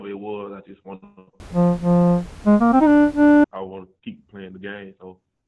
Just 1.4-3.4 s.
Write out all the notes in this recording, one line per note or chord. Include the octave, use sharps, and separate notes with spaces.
F3
F3
G#3
A#3
C4
D#4
D4
D4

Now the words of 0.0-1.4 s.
it was. I just want to.